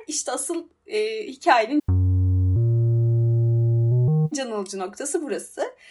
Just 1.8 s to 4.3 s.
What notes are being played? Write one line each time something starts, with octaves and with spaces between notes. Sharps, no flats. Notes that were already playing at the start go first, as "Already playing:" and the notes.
F#2
A#2
B2
D#3